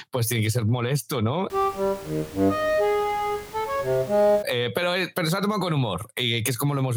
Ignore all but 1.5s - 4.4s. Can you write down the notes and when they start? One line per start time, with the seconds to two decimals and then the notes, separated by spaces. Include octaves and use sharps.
1.51 G4
1.76 G3
2.01 D#2
2.33 G2
2.50 D#5
2.80 G#4
3.53 A4
3.68 C#5
3.82 C3
4.08 G#3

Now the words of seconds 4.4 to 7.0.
Eh, pero, eh, pero se ha tomado con humor, eh, que es como lo hemos